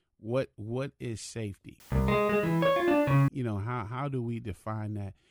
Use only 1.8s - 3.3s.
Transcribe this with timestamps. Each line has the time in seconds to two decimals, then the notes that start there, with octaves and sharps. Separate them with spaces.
1.92 C2
2.08 G#3
2.29 G#3
2.43 E3
2.62 C#5
2.76 F4
2.88 D4
3.07 C#3